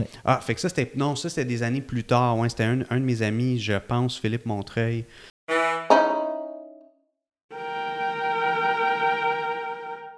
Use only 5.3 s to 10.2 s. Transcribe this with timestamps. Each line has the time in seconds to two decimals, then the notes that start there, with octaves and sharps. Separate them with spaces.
5.49 E3
5.90 C#4 D#4 E4
7.55 A#4 G5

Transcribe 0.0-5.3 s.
Ouais. Ah, fait que ça, c'était. Non, ça, c'était des années plus tard. Ouais, c'était un, un de mes amis, je pense, Philippe Montreuil,